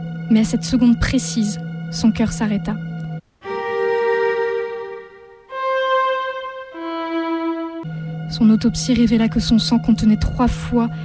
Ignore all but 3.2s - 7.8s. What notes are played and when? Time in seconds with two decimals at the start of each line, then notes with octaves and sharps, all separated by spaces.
3.42 G4 A#4
5.52 C5
6.75 E4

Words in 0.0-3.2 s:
mais à cette seconde précise, son cœur s'arrêta.